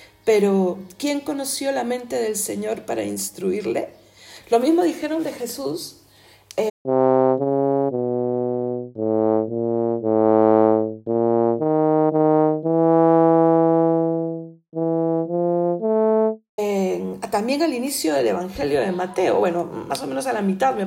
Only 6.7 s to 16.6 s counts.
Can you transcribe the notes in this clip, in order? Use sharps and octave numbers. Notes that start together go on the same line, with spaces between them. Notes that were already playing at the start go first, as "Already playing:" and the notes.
C3
C#3
B2
A2
A#2
A2
A#2
D#3
D#3
E3
E3
F3
A3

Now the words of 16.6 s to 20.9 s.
también al inicio del Evangelio de Mateo, bueno, más o menos a la mitad, me